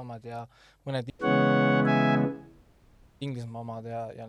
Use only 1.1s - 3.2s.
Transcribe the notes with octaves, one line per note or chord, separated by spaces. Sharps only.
C#3 E3 G#3 B3 C#5 F#5
E5 G#5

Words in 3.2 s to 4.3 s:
Inglismaa omad ja, ja